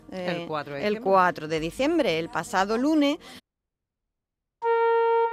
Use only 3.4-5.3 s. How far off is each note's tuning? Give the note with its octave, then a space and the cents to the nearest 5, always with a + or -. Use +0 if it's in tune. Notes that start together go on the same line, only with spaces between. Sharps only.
A#4 -20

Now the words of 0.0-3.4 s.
Eh, El 4 de El diciembre. 4 de diciembre, el pasado lunes,